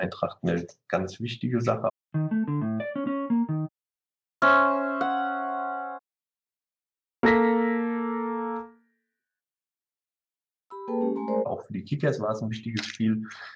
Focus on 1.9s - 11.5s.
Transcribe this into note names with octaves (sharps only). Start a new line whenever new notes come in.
D#3
A3
D3
A2
D5
C#4
C#4
A#3
D#3
C#4 C5 E5
F#5
A#3 A4 A#6 B6
G4 B5 E6
A#3 G#4 A4 B4 G5 A5
G#3 C#4 G4
G#3 A3 G#5 A#5 C6
G#4 A#4 C5 D5